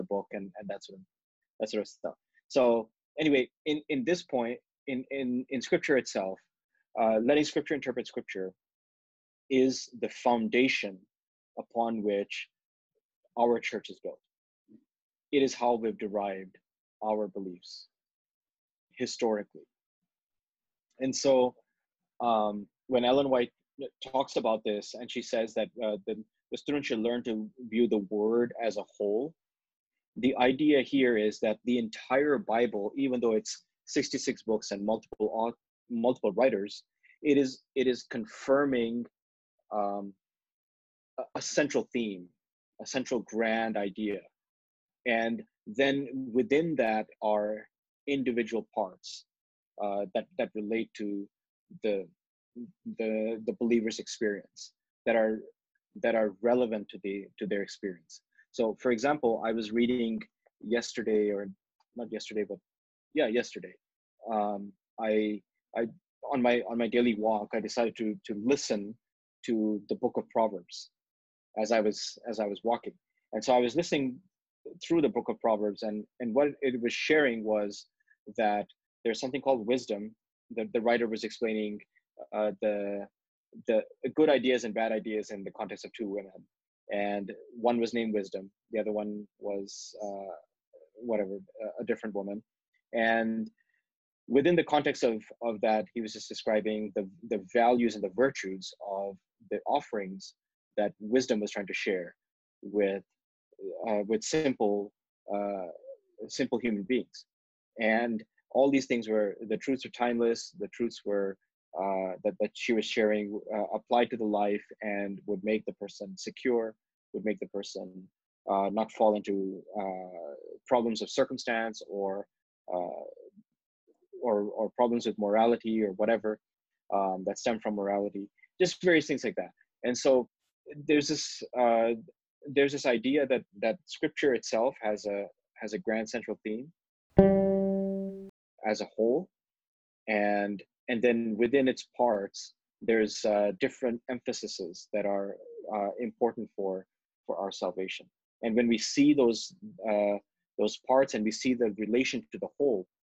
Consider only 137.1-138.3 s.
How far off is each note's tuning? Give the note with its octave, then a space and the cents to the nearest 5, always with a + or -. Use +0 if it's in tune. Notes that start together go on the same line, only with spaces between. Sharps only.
G3 -15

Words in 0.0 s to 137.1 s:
the book and and that sort of that sort of stuff. So anyway in in this point in in in scripture itself uh, letting scripture interpret scripture is the foundation upon which our church is built. It is how we've derived our beliefs historically. And so um, when Ellen White talks about this and she says that uh, the, the student should learn to view the word as a whole, the idea here is that the entire Bible, even though it's 66 books and multiple multiple writers, it is it is confirming um, a, a central theme, a central grand idea, and then within that are individual parts uh, that that relate to the the the believer's experience that are that are relevant to the to their experience. So, for example, I was reading yesterday, or not yesterday, but yeah, yesterday. Um, I I on my on my daily walk, I decided to to listen to the Book of Proverbs as I was as I was walking, and so I was listening through the Book of Proverbs, and and what it was sharing was that there's something called wisdom. The, the writer was explaining uh, the the good ideas and bad ideas in the context of two women, and one was named Wisdom, the other one was uh, whatever a different woman, and within the context of, of that, he was just describing the, the values and the virtues of the offerings that wisdom was trying to share with, uh, with simple, uh, simple human beings. And all these things were, the truths were timeless, the truths were, uh, that, that she was sharing uh, applied to the life and would make the person secure, would make the person uh, not fall into uh, problems of circumstance or or, or problems with morality or whatever um, that stem from morality, just various things like that. And so there's this uh, there's this idea that that scripture itself has a has a grand central theme